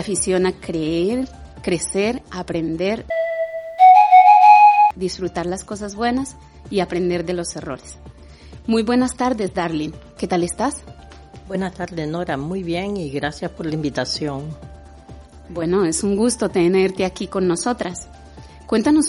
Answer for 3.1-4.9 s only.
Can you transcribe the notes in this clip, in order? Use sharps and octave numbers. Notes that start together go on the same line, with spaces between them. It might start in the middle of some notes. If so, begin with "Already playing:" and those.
Already playing: E5
F#5
G#5
F#5
G#5
G#5